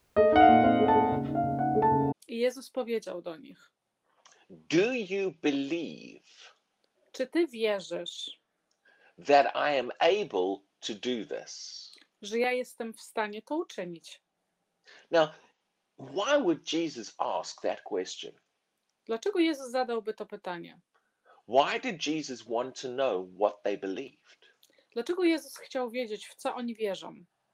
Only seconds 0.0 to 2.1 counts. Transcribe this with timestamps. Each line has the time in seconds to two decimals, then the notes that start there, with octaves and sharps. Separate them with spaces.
0.16 A3 D#5
0.32 D#4 F#5
0.40 F5
0.48 A#2
0.64 C4 F5
0.80 A3
0.88 A5
0.95 A3
1.11 C#3
1.27 D#4
1.35 F5
1.43 C#3
1.59 D#4 F#5
1.75 A3
1.82 A5
1.91 C#3